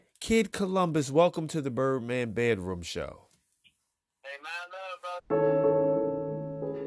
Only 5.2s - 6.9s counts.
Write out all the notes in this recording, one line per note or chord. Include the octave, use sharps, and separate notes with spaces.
D#3 A4 C#5
C#4
D#3 A4 C#5
C#4
D#3
D#3
A3
C#4
C#4 G#4 B4